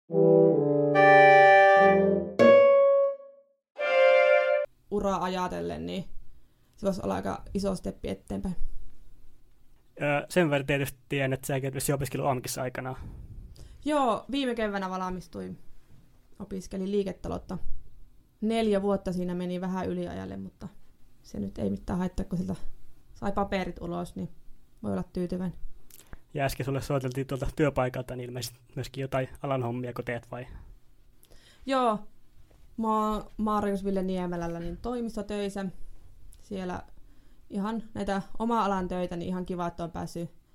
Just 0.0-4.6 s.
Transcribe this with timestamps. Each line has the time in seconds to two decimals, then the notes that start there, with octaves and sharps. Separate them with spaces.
0.11 E3 G3
0.51 D3 G#4
0.95 G4 D5 G5
1.76 F2 G3
2.39 C#5
3.78 C5 D5 F5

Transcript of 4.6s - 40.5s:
uraa ajatellen, niin se voisi olla aika iso steppi eteenpäin. Öö, sen verran tietysti tiedän, että säkin olet opiskellut AMKissa aikana. Joo, viime keväänä valmistuin. Opiskelin liiketaloutta. Neljä vuotta siinä meni vähän yliajalle, mutta se nyt ei mitään haittaa, kun siltä sai paperit ulos, niin voi olla tyytyväinen. Ja äsken sulle soiteltiin tuolta työpaikalta, niin ilmeisesti myöskin jotain alan hommia, kun teet vai? Joo, mä oon Marius Ville Niemelällä niin toimistotöissä. Siellä ihan näitä oma-alan töitä, niin ihan kiva, että on päässyt